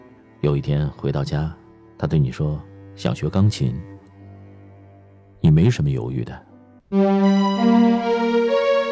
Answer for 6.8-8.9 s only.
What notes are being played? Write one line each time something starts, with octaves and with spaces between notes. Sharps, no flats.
G3
B5
A#3
A#4
C#5